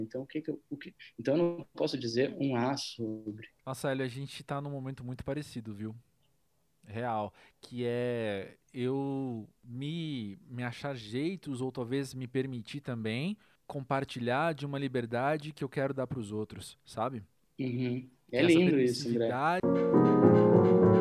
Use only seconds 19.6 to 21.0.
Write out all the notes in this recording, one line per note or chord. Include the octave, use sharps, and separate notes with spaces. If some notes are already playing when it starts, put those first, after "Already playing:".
F3 A#3 C#4
C3 F3 G#3 B3 D#4
A#2 F3 G#3 C4
A2 F#3 A#3
A2 F#3 A3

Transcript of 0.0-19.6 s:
Então o que, que, eu, o que então eu não posso dizer um A sobre. Nossa, Hélio, a gente está num momento muito parecido, viu? Real, que é eu me, me achar jeitos ou talvez me permitir também compartilhar de uma liberdade que eu quero dar para os outros, sabe? Uhum. É lindo isso, André.